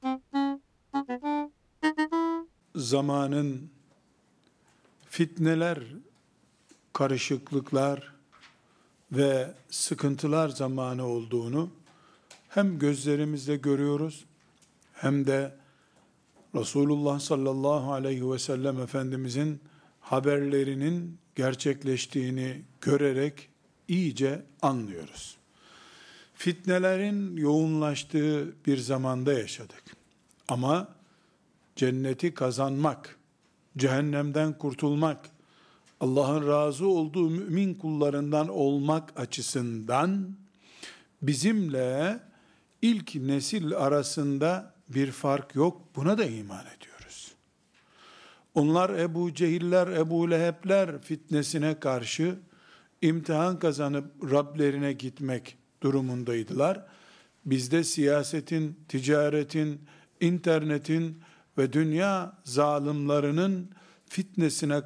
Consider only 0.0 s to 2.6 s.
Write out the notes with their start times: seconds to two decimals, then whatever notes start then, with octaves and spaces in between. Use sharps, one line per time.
0.04 C4
0.34 C#4
0.94 C#4
1.09 B3
1.24 D4
1.84 D#4
1.98 D#4
2.12 E4